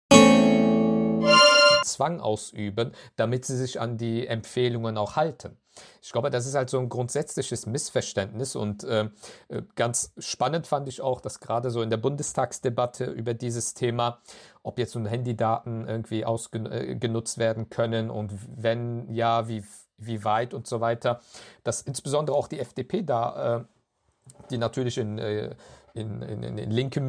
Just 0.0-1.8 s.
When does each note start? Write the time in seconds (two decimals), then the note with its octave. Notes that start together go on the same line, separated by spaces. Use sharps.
0.11 E2 A3 C4 C#4 C#6
1.26 D5 C6 F6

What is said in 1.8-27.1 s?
Zwang ausüben, damit sie sich an die Empfehlungen auch halten. Ich glaube, das ist halt so ein grundsätzliches Missverständnis und äh, äh ganz spannend fand ich auch, dass gerade so in der Bundestagsdebatte über dieses Thema, ob jetzt nun Handydaten irgendwie ausgenutzt äh, werden können und wenn ja, wie, wie weit und so weiter, dass insbesondere auch die FDP da äh, die natürlich in, äh, in, in, in linkem